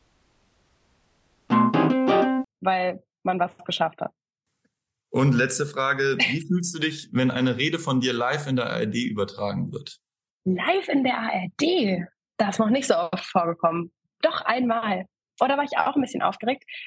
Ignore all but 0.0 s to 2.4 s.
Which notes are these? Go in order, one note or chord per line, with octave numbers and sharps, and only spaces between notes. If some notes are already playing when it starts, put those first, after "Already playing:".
B2 A3 C6
D#3 E3 G3 C4 C#4 G#4
C4
F#2 F4 G4 D5 D#5
C4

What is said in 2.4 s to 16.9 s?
weil man was geschafft hat. Und letzte Frage, wie fühlst du dich, wenn eine Rede von dir live in der ARD übertragen wird? Live in der ARD? Das ist noch nicht so oft vorgekommen. Doch einmal. Oh, da war ich auch ein bisschen aufgeregt